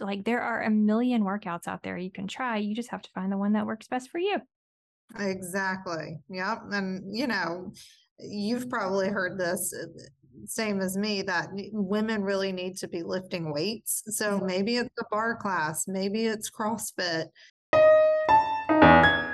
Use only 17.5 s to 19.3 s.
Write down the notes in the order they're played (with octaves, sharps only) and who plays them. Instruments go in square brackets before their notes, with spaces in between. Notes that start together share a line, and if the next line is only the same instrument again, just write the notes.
[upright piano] D#5
A5
D#4
E2
G#6